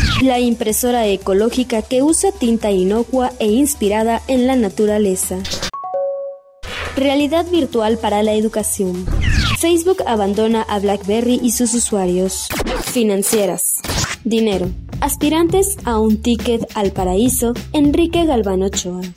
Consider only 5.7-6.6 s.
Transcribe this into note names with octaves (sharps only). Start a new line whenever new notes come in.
C#6
F#5
C#5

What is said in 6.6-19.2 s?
Realidad virtual para la educación. Facebook abandona a BlackBerry y sus usuarios. Financieras. Dinero. Aspirantes a un ticket al paraíso, Enrique Galván Ochoa.